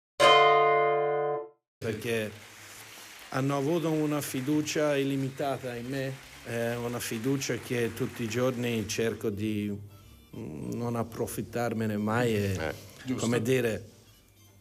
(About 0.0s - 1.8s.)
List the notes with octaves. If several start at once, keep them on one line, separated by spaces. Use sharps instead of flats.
D3 F4 C#5 D#5